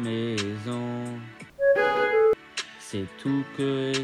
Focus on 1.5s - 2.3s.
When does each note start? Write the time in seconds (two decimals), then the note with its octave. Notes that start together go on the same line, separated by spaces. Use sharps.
1.59 C#5
1.76 G#4 B4
1.93 B4
2.11 A4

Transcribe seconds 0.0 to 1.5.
maison.